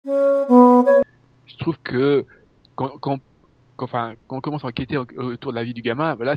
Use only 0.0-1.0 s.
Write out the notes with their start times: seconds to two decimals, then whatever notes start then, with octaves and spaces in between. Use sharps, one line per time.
0.05 C#4
0.48 B3
0.85 C#5